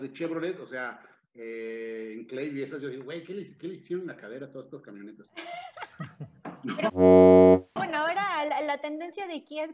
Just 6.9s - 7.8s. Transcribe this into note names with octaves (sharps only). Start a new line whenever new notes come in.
F#2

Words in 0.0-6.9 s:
de Chevrolet, o sea, eh, en Clay y esas, yo digo, güey, ¿qué le, hicieron en la cadera a todas estas camionetas? Pero